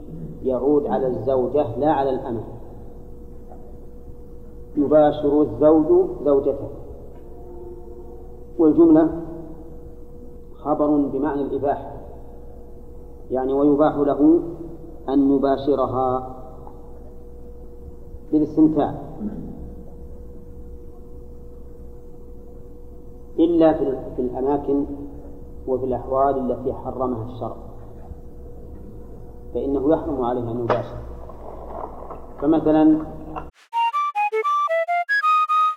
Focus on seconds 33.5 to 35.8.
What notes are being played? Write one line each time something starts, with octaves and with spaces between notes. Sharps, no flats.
A#5
D6
G#5
A4
D6
E5
F5
G#6
D#6
D#6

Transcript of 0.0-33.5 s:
يعود على الزوجة لا على الأمة. يباشر الزوج زوجته. والجملة خبر بمعنى الإباحة يعني ويباح له أن يباشرها بالاستمتاع. إلا في الأماكن وفي الأحوال التي حرمها الشرع. فإنه يحرم عليه أن يباشر. فمثلا